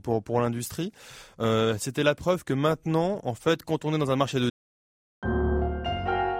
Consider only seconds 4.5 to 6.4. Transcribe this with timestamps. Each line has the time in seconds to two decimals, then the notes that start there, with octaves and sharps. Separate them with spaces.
5.23 D1 D2 A#2 G6
5.62 F5
5.85 F#1 F5 F7
6.06 F#4 A#4 F5 G5 G#5 F6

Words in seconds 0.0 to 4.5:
pour, l'industrie euh, c'était la preuve que maintenant en fait quand on est dans un marché de